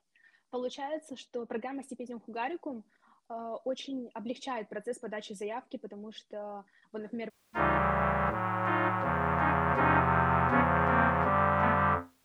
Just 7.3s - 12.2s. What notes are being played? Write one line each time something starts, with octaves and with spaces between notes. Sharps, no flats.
D2 C#3 E3 G3 D#4 F4
A2 F#3
D#4 F4
E2 C#3 F3
C#4 D#4
E2 C3 F3 C#4 D#4
E2 C#3 F3 B3 C#4
A#3 C4
F2 D3 G3
A3 B3